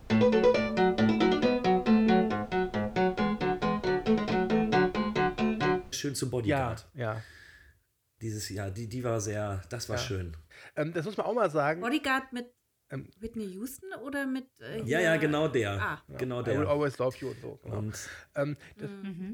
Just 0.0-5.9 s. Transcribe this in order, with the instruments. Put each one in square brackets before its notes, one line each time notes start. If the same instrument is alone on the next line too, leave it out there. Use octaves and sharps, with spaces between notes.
[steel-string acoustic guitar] A2 A4
B4
F#3 A4
B4
A2 D5
F#3
A2 D5
E4
F#3 E4
D4
G#2 B3
F#3
G#2 A3
F#3
G#2
F#3
G#2
F#3
E2 G#3
D3 F#3
E2 G#3
D3 F#3
E2 A3
G#3
D3 A3
F#3
E2 A3
D3 F#3
D2 G#3
D3 F#3
D2 A3
D3 F#3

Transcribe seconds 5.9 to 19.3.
schön zu Ja, Bodyguard. ja. Dieses Jahr, die, die war sehr, das war Ja. schön. Ähm, das muss man auch mal sagen. Bodyguard mit Ähm, Whitney Houston oder mit. Äh, Ja, ja, genau der. Ah. Genau I will der. always love you und so. Genau. Und ähm, das,